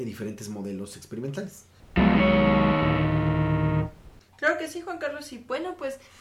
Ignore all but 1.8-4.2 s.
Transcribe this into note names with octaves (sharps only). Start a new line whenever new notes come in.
C2 F3 F#3 G#3 B3
D#3 C#5
D1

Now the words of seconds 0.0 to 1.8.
diferentes modelos experimentales.